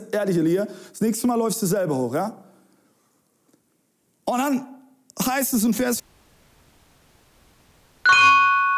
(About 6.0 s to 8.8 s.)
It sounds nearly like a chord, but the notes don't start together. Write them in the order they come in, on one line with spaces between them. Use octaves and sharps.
F#6 C#6 D#7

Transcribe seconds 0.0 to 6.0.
ehrlich, Elia, das nächste Mal läufst du selber hoch, ja? Und dann heißt es in Vers